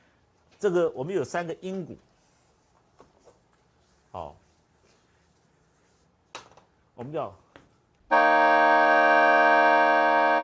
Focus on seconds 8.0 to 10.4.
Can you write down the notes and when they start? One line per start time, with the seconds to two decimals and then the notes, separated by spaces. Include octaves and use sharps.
8.11 A#3 D#4 C#5 G5